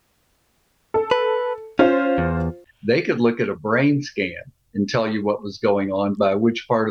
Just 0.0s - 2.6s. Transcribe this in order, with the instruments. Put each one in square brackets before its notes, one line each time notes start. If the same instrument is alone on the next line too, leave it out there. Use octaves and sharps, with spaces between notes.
[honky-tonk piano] A4
[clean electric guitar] B4
[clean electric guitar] C#4 [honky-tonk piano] F4 C5
[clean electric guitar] E2